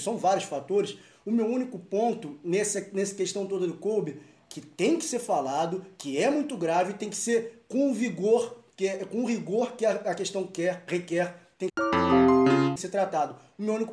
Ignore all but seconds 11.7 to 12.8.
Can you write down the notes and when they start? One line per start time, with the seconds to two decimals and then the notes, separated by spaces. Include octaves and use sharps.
11.77 E4 C#5 D6 F6
11.93 F2 A4 B5
12.10 C3 F5 A5 D#6
12.28 C6
12.46 C#3 F4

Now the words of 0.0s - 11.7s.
são vários fatores. O meu único ponto nessa, nessa questão toda do Kobe, que tem que ser falado, que é muito grave, tem que ser com vigor, que é, com rigor que a, a questão quer, requer tem